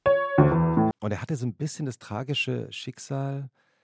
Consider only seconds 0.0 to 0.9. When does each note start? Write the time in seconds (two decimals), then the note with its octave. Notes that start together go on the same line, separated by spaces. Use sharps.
0.06 C#5
0.38 D2
0.51 E2
0.77 A2